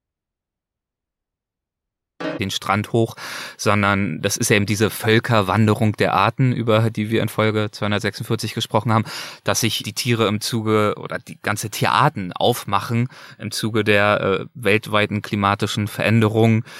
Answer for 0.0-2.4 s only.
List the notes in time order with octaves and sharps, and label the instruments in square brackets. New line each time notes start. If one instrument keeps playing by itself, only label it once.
[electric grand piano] D3 C#4 [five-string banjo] E3 D#4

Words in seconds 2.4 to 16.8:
den Strand hoch, sondern das ist ja eben diese Völkerwanderung der Arten, über die wir in Folge 246 gesprochen haben, dass sich die Tiere im Zuge oder die ganze Tierarten aufmachen im Zuge der äh, weltweiten klimatischen Veränderungen